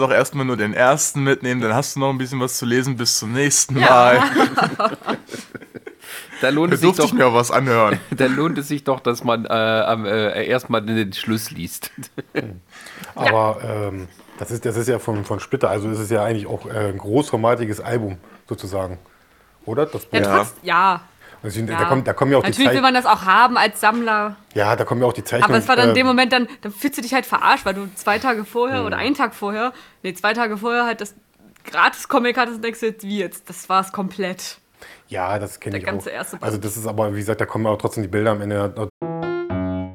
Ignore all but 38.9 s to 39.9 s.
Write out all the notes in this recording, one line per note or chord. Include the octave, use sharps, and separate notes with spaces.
E3
F4
F#2